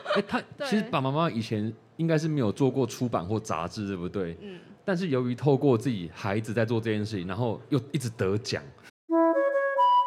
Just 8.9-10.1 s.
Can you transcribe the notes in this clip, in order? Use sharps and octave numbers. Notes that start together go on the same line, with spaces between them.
E4
C#5
C#5
B5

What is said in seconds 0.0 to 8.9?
哎，他 其实爸爸妈妈以前应该是没有做过出版或杂志，对不对？嗯，但是由于透过自己孩子在做这件事情，然后又一直得奖，